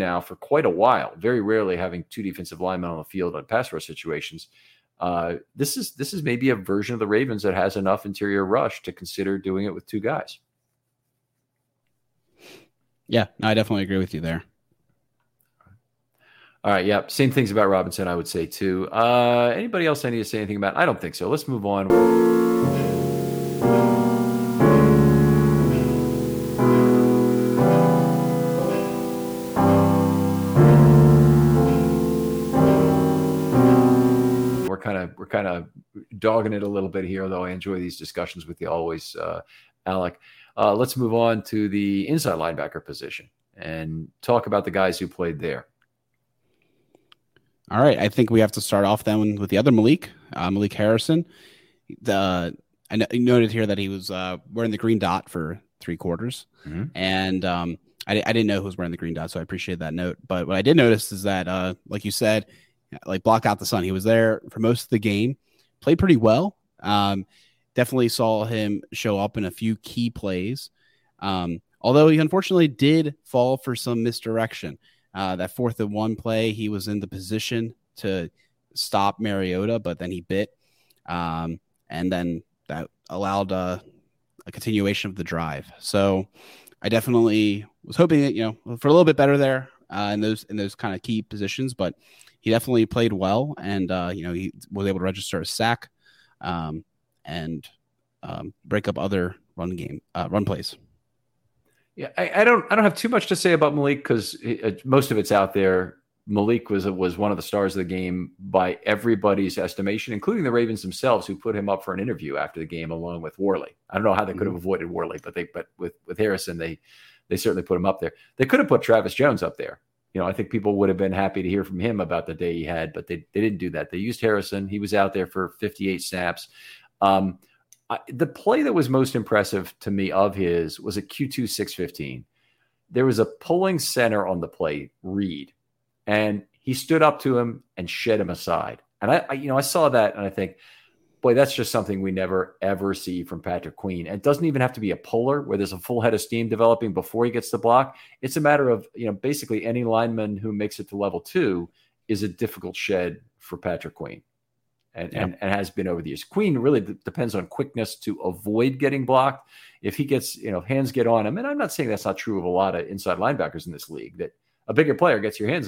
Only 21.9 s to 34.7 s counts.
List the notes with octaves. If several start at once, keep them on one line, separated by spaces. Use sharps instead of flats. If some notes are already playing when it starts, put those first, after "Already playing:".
Already playing: F3 A#3 C#4 F4 A4
F#2 C#3 F3 G#3
B2 G3 A#3
D2 D3 F3 G#3 C#4
B2 G#3 B3 E4
B2 G#3 B3 E4
C#3 E3 G3 B3
G3 B3 E4 G4 C5
G2 E3 G3 C4
D2 D3 F3 A#3
E3 A3 C4 F4 A4
F#2 D#3 G3 C4
B2 G3 C4
F#3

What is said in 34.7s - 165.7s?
We're kind of we're kind of dogging it a little bit here, though. I enjoy these discussions with you always, uh, Alec. Uh, let's move on to the inside linebacker position and talk about the guys who played there. All right, I think we have to start off then with the other Malik, uh, Malik Harrison. The I noted here that he was uh, wearing the green dot for three quarters, mm-hmm. and um, I, I, didn't know who was wearing the green dot, so I appreciate that note. But what I did notice is that, uh, like you said, like block out the sun. He was there for most of the game, played pretty well. Um, definitely saw him show up in a few key plays. Um, although he unfortunately did fall for some misdirection. Uh, that fourth and one play, he was in the position to stop Mariota, but then he bit. Um, and then that allowed uh, a continuation of the drive. So I definitely was hoping that, you know, for a little bit better there uh, in those in those kind of key positions, but he definitely played well, and uh, you know he was able to register a sack um, and um, break up other run game uh, run plays. Yeah, I, I, don't I don't have too much to say about Malik because most of it's out there. Malik was was one of the stars of the game by everybody's estimation, including the Ravens themselves, who put him up for an interview after the game along with Worley. I don't know how they could have mm-hmm. avoided Worley, but they but with with Harrison they they certainly put him up there. They could have put Travis Jones up there. You know, I think people would have been happy to hear from him about the day he had, but they they didn't do that. They used Harrison. He was out there for 58 snaps. Um, the play that was most impressive to me of his was a Q2 615. There was a pulling center on the play, Reed, and he stood up to him and shed him aside. And I, I, you know, I saw that and I think, boy, that's just something we never ever see from Patrick Queen. And it doesn't even have to be a puller where there's a full head of steam developing before he gets the block. It's a matter of, you know, basically any lineman who makes it to level two is a difficult shed for Patrick Queen and, yeah. and, and, has been over the years. Queen really d- depends on quickness to avoid getting blocked. If he gets, you know, hands get on him, and I'm not saying that's not true of a lot of inside linebackers in this league, that a bigger player gets your hands